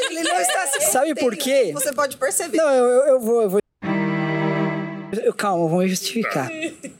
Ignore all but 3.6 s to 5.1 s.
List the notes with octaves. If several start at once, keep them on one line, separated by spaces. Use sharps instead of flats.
D#3 G3 E4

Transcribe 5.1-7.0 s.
eu- calma, eu vou me justificar.